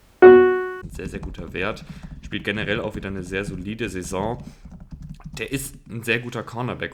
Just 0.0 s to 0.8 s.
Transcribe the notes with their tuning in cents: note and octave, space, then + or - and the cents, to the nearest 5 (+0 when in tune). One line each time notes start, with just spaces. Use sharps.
F#4 -5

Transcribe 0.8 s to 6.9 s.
ein sehr, sehr guter Wert. Spielt generell auch wieder eine sehr solide Saison. Der ist ein sehr guter Cornerback